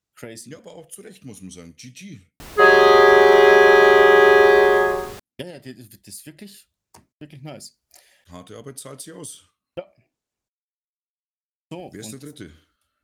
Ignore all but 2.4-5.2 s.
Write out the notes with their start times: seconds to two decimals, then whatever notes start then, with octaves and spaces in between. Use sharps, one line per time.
2.59 F#3 G#3 G4 G#4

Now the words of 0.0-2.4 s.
Crazy. ja, aber auch zu Recht, muss man sagen. GG.